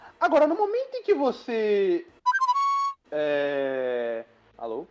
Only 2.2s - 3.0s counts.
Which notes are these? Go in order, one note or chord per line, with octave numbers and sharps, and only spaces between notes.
B5
G6
C6
B5
C#6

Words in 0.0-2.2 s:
Agora, no momento em que você.